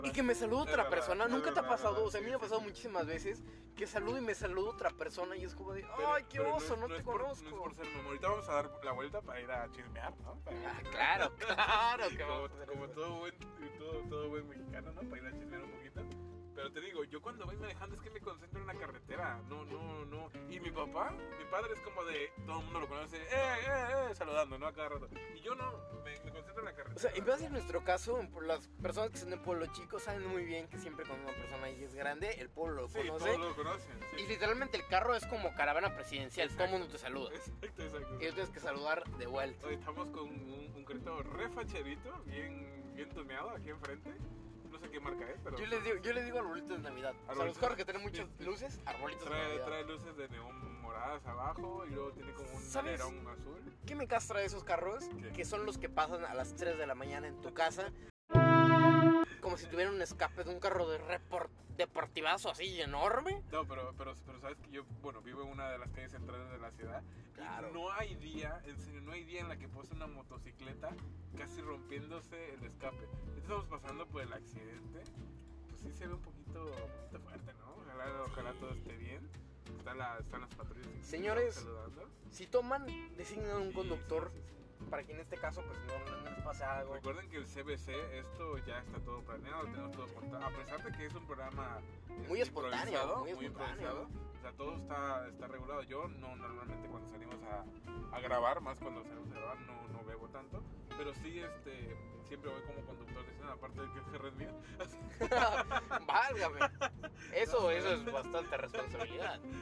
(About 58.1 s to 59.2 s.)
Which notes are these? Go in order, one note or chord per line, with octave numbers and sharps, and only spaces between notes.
B2 D3 C4 E4